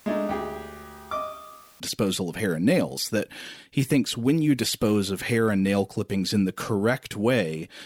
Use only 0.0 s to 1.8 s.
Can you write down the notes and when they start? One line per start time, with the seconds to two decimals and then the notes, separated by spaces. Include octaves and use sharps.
0.06 G#3 A3 D4 D#4
0.29 D2 G4 G#4
1.11 D#5 D6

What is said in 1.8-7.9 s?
disposal of hair and nails. That he thinks when you dispose of hair and nail clippings in the correct way,